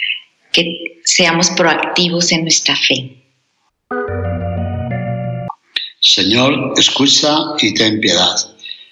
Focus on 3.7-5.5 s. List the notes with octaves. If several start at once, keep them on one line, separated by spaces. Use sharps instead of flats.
B3 G#4 B4
F#2 A#4 D5
F3 D5 F5
F#2 D5 F5
A#3 D#5 F#5
B2
F#3 D5 F5
B2
F3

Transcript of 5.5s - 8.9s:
Señor, escucha y ten piedad.